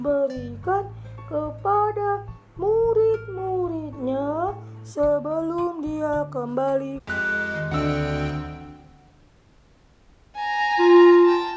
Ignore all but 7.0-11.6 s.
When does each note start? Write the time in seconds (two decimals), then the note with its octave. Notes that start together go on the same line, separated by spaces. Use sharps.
7.07 F2 G#3 G4 F#6
7.51 D#3 D#5
7.71 D2 D3 C4 F#5 G5 E6
10.36 G#5 A#5
10.79 F4
11.25 G5 A5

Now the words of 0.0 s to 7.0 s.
berikan kepada murid-muridnya sebelum dia kembali